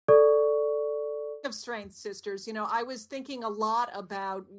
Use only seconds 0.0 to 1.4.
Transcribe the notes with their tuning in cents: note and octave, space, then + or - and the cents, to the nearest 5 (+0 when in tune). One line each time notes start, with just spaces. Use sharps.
A4 +0 D5 +0 C#6 +15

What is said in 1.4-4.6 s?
of strength, sisters, you know, I was thinking a lot about,